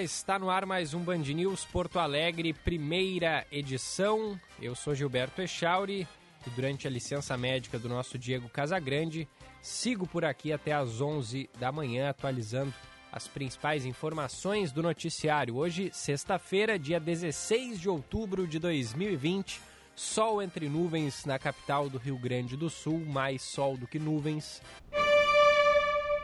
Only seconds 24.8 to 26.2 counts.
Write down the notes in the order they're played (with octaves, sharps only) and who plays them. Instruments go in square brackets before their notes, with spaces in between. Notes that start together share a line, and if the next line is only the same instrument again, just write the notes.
[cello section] D5